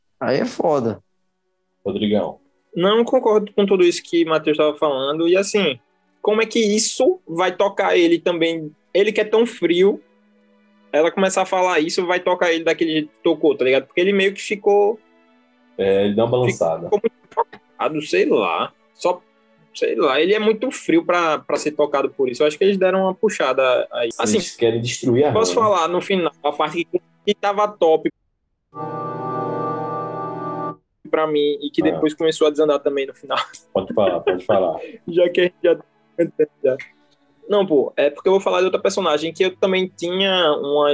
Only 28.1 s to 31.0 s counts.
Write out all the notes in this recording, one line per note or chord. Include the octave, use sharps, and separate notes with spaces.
B2 D#3 E3 D4 G4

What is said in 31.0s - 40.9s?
pra mim e que Ah. depois começou a desandar também no final. Pode falar, pode falar. já que a gente já. já. Não, pô, é porque eu vou falar de outra personagem que eu também tinha uma